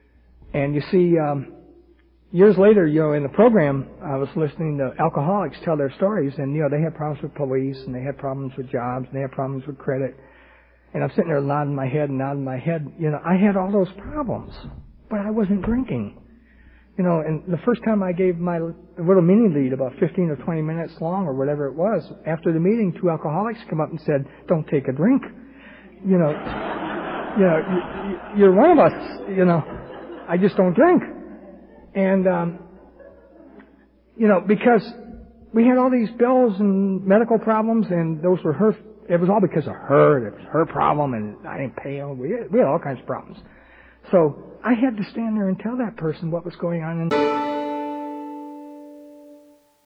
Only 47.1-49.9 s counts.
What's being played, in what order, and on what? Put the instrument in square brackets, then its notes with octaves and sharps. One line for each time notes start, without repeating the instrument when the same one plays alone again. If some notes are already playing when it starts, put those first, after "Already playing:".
[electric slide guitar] D4 [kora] A4 B4 D5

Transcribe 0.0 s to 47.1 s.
And you see, um, years later, you know, in the program, I was listening to alcoholics tell their stories, and you know, they had problems with police, and they had problems with jobs, and they had problems with credit. And I'm sitting there nodding my head and nodding my head. You know, I had all those problems but I wasn't drinking. You know, and the first time I gave my little mini lead, about 15 or 20 minutes long or whatever it was, after the meeting, two alcoholics come up and said, don't take a drink. You know, you know, you're one of us, you know, I just don't drink. And, um, you know, because we had all these bills and medical problems and those were her, it was all because of her, it was her problem and I didn't pay them. We had, we had all kinds of problems. So I had to stand there and tell that person what was going on in